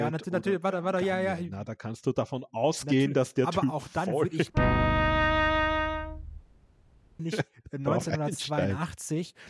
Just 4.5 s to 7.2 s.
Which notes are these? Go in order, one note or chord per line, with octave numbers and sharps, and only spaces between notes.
D1 G1 B2 D#4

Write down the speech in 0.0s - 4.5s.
Ja, nat- natürlich, oder warte, warte, ja, ja. Na, da kannst du davon ausgehen, Natürlich, dass der aber Typ auch dann würde ich